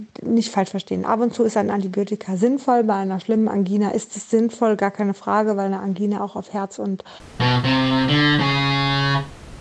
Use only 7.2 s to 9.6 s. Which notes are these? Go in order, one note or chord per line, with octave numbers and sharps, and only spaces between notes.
B2
C3
D3
C#3 G#4